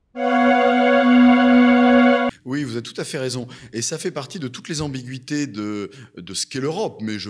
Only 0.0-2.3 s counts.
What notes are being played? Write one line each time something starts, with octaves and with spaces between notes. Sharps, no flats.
B3 C#5 F5 F#5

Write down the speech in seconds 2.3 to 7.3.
Oui, vous avez tout à fait raison. Et ça fait partie de toutes les ambiguïtés de, de ce qu'est l'Europe, mais je